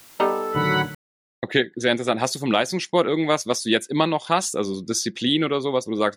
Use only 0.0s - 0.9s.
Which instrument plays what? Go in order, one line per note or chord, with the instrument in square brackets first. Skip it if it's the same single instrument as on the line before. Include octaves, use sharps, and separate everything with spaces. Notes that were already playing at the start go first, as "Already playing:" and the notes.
[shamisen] G3 B3 D#4 [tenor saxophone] A4
[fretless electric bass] A1 D3 D#3 [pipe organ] F#3 F#5 B5